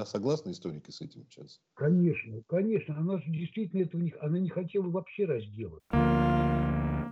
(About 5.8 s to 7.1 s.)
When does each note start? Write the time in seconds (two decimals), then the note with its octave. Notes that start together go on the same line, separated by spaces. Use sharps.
5.93 D2 D3 F3 A#3 F4